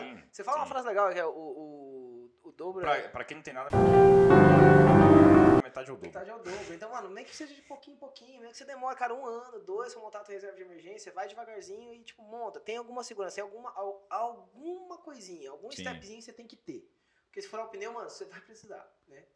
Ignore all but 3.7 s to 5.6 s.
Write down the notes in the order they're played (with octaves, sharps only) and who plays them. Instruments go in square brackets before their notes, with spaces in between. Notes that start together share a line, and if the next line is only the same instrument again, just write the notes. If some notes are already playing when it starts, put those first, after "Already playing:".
[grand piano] C2 A#2 F3 G4
G4
G1 G2 D3 F3 F#4
G4
F#4
A1 G2 E3 G4
D#4
E4
F4
F#4
B2 G4